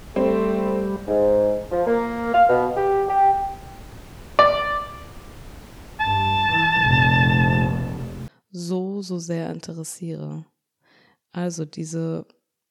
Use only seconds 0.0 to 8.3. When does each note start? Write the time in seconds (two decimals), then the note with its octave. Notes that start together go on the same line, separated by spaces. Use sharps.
0.16 G3 A3 C4
1.08 G#2
1.71 F3
1.87 A#3
2.33 F5
2.49 B2
2.77 G4
3.08 G4
4.39 D5
6.01 G2 A5
6.50 E3
6.79 F1 A#1